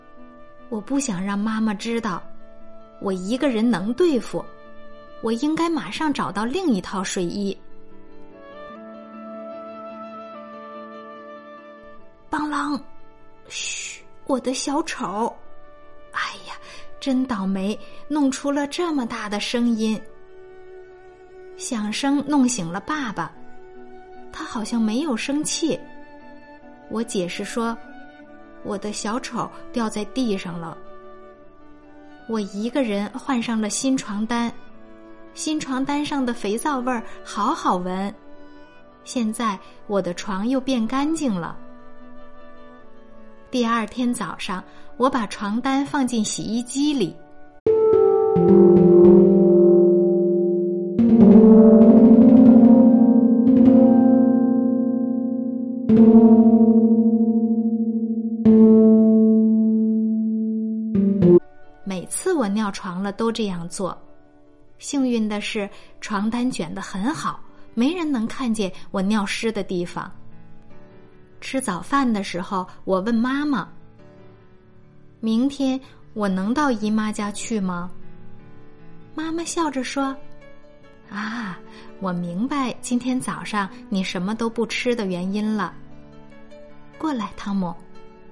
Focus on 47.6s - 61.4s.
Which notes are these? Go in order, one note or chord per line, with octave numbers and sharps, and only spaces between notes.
A4
G4
F3
G3
F3
G3
A#3
A3
G3
A3
A#3
C4
A#3
C4
A#3
C4
A#3
C4
A#3
C4
C4
A#3
C4
A3
A#3
A3
G3
F3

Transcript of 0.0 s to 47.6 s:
我不想让妈妈知道，我一个人能对付，我应该马上找到另一套睡衣。邦啷，嘘，我的小丑！哎呀！真倒霉，弄出了这么大的声音。响声弄醒了爸爸，他好像没有生气。我解释说，我的小丑掉在地上了。我一个人换上了新床单，新床单上的肥皂味儿好好闻。现在我的床又变干净了。第二天早上，我把床单放进洗衣机里。